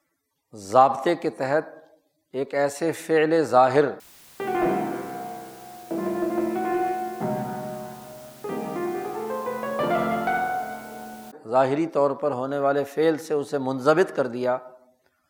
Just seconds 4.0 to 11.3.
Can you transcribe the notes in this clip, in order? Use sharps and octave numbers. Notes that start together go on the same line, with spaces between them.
G4
F#4
F4
C2 C3 E3 G3 E4
G2 E3 G3 E4
F4
E4
F4
E4
F4
E4
F#4
F4
F#4
C#2 B2 F#3
G#4
C2 C3 D#3 G3 G4
F4
F#4
G4
G#4
A4
C5
B4
C#5
D2 C3 F3 D5
F5
E5
F5
F#5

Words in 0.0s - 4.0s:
ضابطے کے تحت ایک ایسے فعل ظاہر،